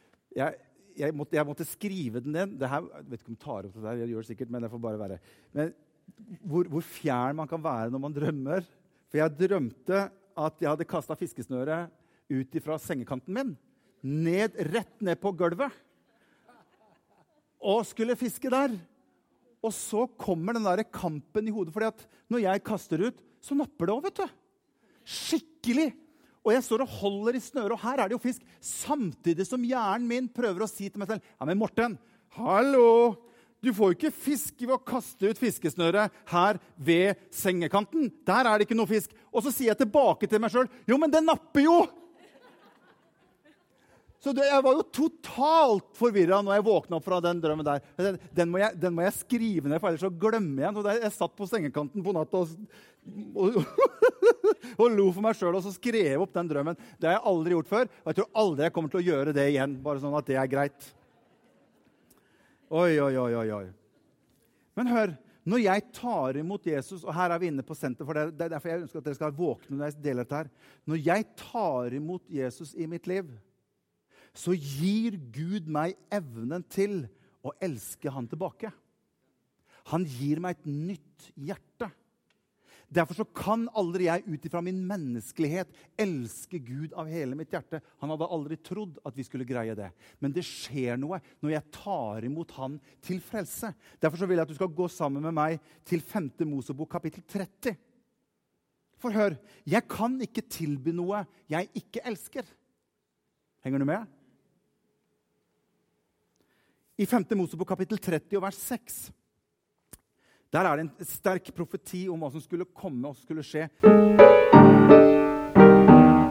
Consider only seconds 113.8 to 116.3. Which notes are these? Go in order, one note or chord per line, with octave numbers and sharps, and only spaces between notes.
G#3 A4
G#4 A4 B4 C#5 D5
A1 A2 D3 G3 A#5
D4 G4 A4 D#5
C2 D#3 G4 A#4
E2 D#3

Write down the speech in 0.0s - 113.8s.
jeg, måtte, jeg måtte, skrive den ned. Jeg vet ikke om jeg tar opp det der, jeg gjør det sikkert, men det får bare være. Men hvor, hvor fjern man kan være når man drømmer. For jeg drømte at jeg hadde kasta fiskesnøret ut fra sengekanten min. Ned, rett ned på gulvet og skulle fiske der. Og så kommer den der kampen i hodet. fordi at når jeg kaster ut, så napper det òg, vet du. Skikkelig. Og jeg står og holder i snøret, og her er det jo fisk. Samtidig som hjernen min prøver å si til meg selv Ja, men Morten, hallo! Du får jo ikke fisk ved å kaste ut fiskesnøret her ved sengekanten. Der er det ikke noe fisk. Og så sier jeg tilbake til meg sjøl Jo, men det napper jo! Så det, Jeg var jo totalt forvirra når jeg våkna opp fra den drømmen der. Den må, jeg, den må jeg, skrive ned, for ellers så glemmer jeg den. Jeg satt på sengekanten på natta og, og, og, lo for meg sjøl og så skrev opp den drømmen. Det har jeg aldri gjort før, og jeg tror aldri jeg kommer til å gjøre det igjen. Bare sånn at det er greit. Oi, oi, oi, oi, oi. Men hør, når jeg tar imot Jesus Og her er vi inne på senter, for det er derfor jeg ønsker at dere skal våkne når jeg deler dette her. Når jeg tar imot Jesus i mitt liv så gir Gud meg evnen til å elske han tilbake. Han gir meg et nytt hjerte. Derfor så kan aldri jeg ut ifra min menneskelighet elske Gud av hele mitt hjerte. Han hadde aldri trodd at vi skulle greie det. Men det skjer noe når jeg tar imot Han til frelse. Derfor så vil jeg at du skal gå sammen med meg til 5. Mosebok kapittel 30. For hør, jeg kan ikke tilby noe jeg ikke elsker. Henger du med? I 5. Mosebok kapittel 30 og vers 6 der er det en sterk profeti om hva som skulle komme og skulle skje.